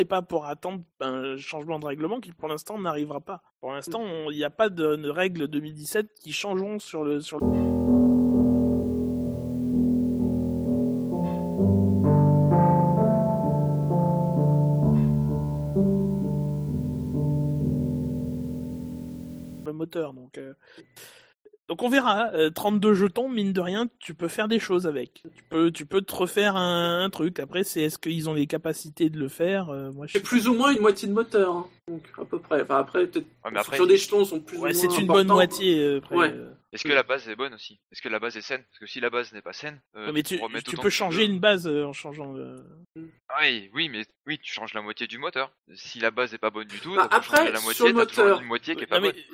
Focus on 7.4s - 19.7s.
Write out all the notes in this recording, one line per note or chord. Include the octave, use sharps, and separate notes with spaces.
E1
E2
E1
E1
B2
E1
E1
E2
F3
G2
D3
F3
A3
D3
F3
D3
D2
D3
G3
D3
E1
D3
E1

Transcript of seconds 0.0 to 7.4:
et pas pour attendre un changement de règlement qui pour l'instant n'arrivera pas. Pour l'instant, il n'y a pas de, de règles 2017 qui changeront sur le sur